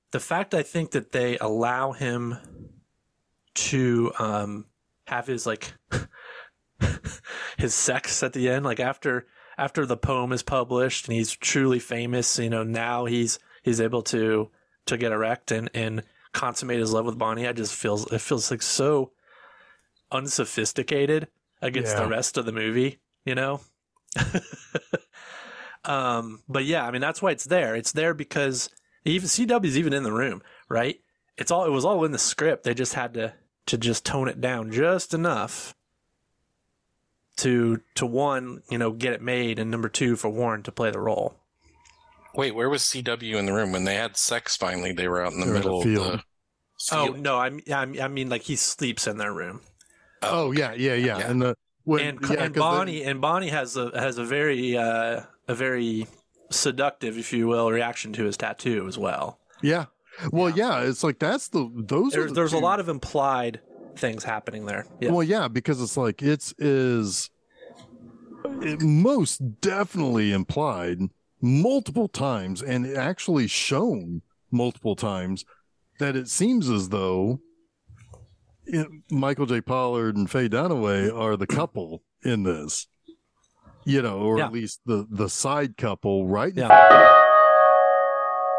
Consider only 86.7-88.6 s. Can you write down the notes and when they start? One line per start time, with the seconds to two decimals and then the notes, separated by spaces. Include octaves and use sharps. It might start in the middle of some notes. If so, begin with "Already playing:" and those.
Already playing: C#5 E5 F#5 G#5
86.90 D#5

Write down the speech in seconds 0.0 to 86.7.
The fact I think that they allow him to um have his like his sex at the end like after after the poem is published and he's truly famous you know now he's he's able to to get erect and and consummate his love with bonnie i just feels it feels like so unsophisticated against Yeah. the rest of the movie you know um but yeah i mean that's why it's there it's there because even cw's even in the room right it's all it was all in the script they just had to to just tone it down just enough to to one, you know, get it made, and number two for Warren to play the role. Wait, where was CW in the room when they had sex? Finally, they were out in the They were in middle the of field. the. Oh no, I'm, I'm I mean like he sleeps in their room, Oh, yeah, yeah, yeah, Yeah. And the when, and yeah, and 'cause Bonnie and Bonnie has a has a very uh, a very seductive, if you will, reaction to his tattoo as well. yeah. Well, yeah. It's like that's the those. are There, the there's a lot of implied things happening there. Yeah, Well, yeah, because it's like it's is it most definitely implied multiple times and actually shown multiple times that it seems as though it, Michael J. Pollard and Faye Dunaway are the couple in this. You know, or Yeah. at least the the side couple right in Yeah.